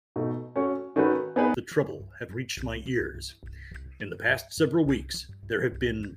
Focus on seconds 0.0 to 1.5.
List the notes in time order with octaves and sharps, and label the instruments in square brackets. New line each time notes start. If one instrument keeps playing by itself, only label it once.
[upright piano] B2 A3 D#4
A3 C#4 F#4 C#5
D#3 A3 C#4 F#4 B4
B3 D#4 G#4 B4